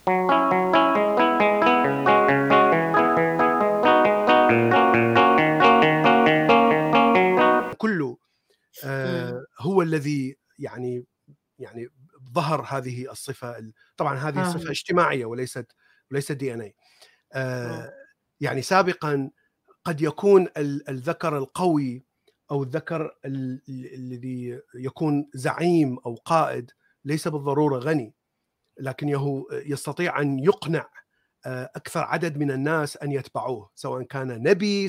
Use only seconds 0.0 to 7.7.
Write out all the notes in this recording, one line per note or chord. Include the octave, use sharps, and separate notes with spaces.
F#3
C#4 E4
F#3
C#4 E4
G#3
B3 E4
G#3
B3 E4
C#3
G#3 C#4 F#4
C#3
G#3 C#4 F#4
E3
B3 E4 G#4
E3
B3 E4 G#4
G#3
B3 D#4 F#4
G#3
B3 D#4 F#4
A#2
A#3 C#4 F#4
A#2
A#3 C#4 F#4
D#3
A#3 C#4 F#4
D#3
A#3 C#4 F#4
D#3
A#3 C#4
D#3
A#3 C#4
F#3
B3 D#4 F#4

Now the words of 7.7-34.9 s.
كله هو الذي يعني يعني ظهر هذه الصفة طبعا هذه صفة اجتماعية وليست وليست دي إن اي يعني سابقا قد يكون الذكر القوي أو الذكر الذي يكون زعيم أو قائد ليس بالضرورة غني لكنه يستطيع أن يقنع أكثر عدد من الناس أن يتبعوه سواء كان نبي